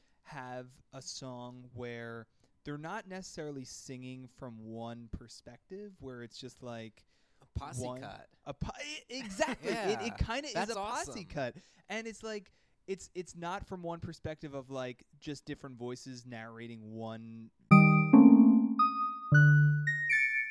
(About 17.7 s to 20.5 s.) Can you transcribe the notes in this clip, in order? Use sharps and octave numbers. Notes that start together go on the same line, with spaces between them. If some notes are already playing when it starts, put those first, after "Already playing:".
D#3 G3 D#6 D7
A3 A#3 C4 C#4
D#6
D3 F#6
A#6
A6 C#7 D7